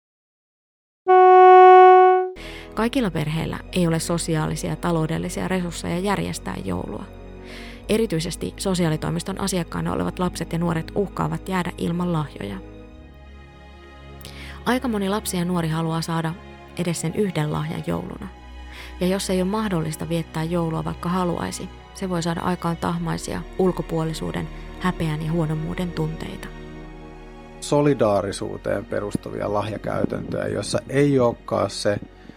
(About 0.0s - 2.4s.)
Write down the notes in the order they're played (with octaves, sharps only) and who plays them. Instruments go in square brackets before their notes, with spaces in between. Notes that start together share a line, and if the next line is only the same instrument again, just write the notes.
[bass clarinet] F#4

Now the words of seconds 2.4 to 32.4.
Kaikilla perheillä ei ole sosiaalisia ja taloudellisia resursseja järjestää joulua. Erityisesti sosiaalitoimiston asiakkaana olevat lapset ja nuoret uhkaavat jäädä ilman lahjoja. Aika moni lapsi ja nuori haluaa saada edes sen yhden lahjan jouluna– ja jos ei ole mahdollista viettää joulua vaikka haluaisi, se voi saada aikaan tahmaisia ulkopuolisuuden, häpeän ja huonommuuden tunteita. Solidaarisuuteen perustuvia lahjakäytäntöjä, joissa ei olekaan se